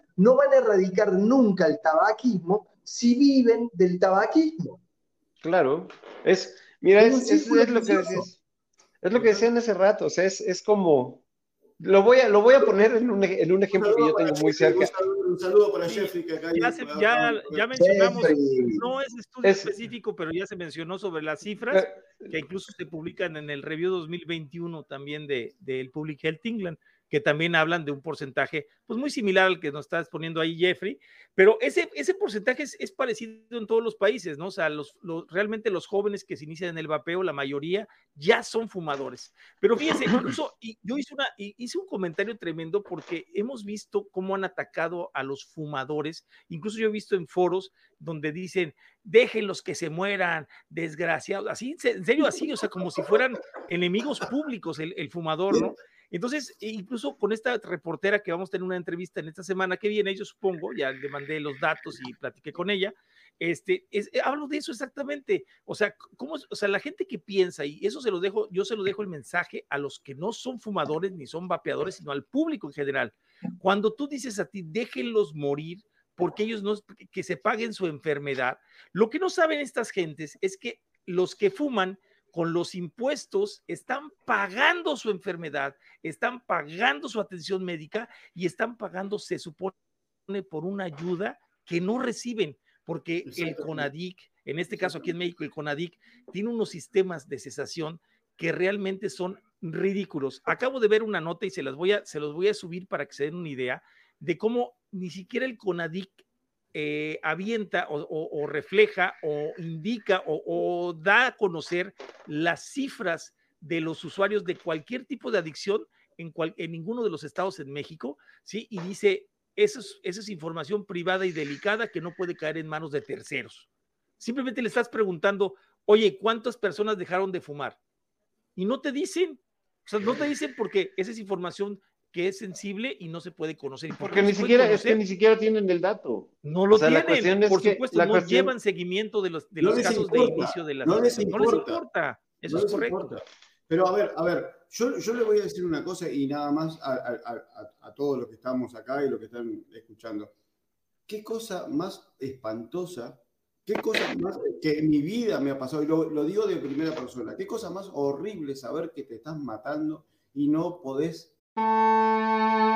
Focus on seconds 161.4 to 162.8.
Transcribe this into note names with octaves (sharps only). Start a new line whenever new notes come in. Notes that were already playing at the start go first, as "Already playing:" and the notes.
A3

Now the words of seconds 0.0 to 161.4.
no van a erradicar nunca el tabaquismo si viven del tabaquismo. Claro, es, mira, es, lo que decías, es lo que decían hace rato, o sea, es, es como lo voy a, lo voy a poner en un, en un ejemplo que yo tengo muy cerca. Un saludo para Jeffrey, que acá ya, ya, ya, mencionamos, no es estudio específico, pero ya se mencionó sobre las cifras que incluso se publican en el review 2021 también del de, Public Health England que también hablan de un porcentaje pues muy similar al que nos está exponiendo ahí Jeffrey, pero ese, ese porcentaje es, parecido en todos los países, ¿no? O sea, los, realmente los jóvenes que se inician en el vapeo, la mayoría ya son fumadores. Pero fíjense, incluso yo hice, una, hice un comentario tremendo porque hemos visto cómo han atacado a los fumadores, incluso yo he visto en foros donde dicen, déjenlos que se mueran, desgraciados, así, en serio, así, o sea, como si fueran enemigos públicos el, el fumador, ¿no? Entonces, e incluso con esta reportera que vamos a tener una entrevista en esta semana que viene, yo supongo, ya le mandé los datos y platiqué con ella, este, es, eh, hablo de eso exactamente. O sea, ¿cómo, o sea, la gente que piensa, y eso se lo dejo, yo se lo dejo el mensaje a los que no son fumadores ni son vapeadores, sino al público en general. Cuando tú dices a ti, déjenlos morir, porque ellos no, que se paguen su enfermedad, lo que no saben estas gentes es que los que fuman con los impuestos están pagando su enfermedad, están pagando su atención médica y están pagando, se supone, por una ayuda que no reciben, porque el CONADIC, en este caso aquí en México, el CONADIC tiene unos sistemas de cesación que realmente son ridículos. Acabo de ver una nota y se las voy a, se los voy a subir para que se den una idea de cómo ni siquiera el CONADIC eh, avienta o, refleja o indica o, da a conocer las cifras de los usuarios de cualquier tipo de adicción en, ninguno de los estados en México, ¿sí? Y dice, esa es información privada y delicada que no puede caer en manos de terceros. Simplemente le estás preguntando, oye, ¿cuántas personas dejaron de fumar? Y no te dicen, o sea, no te dicen porque esa es información que es sensible y no se puede conocer. Porque ni siquiera, es que ni siquiera tienen el dato. No lo tienen, por supuesto, no llevan seguimiento de los, de los casos de inicio de la no les, no les importa. Eso es correcto. Pero a ver, a ver, yo, yo, le voy a decir una cosa y nada más a, a, a, todos los que estamos acá y los que están escuchando. ¿Qué cosa más espantosa, qué cosa más que en mi vida me ha pasado, y lo, lo digo de primera persona, qué cosa más horrible saber que te estás matando y no podés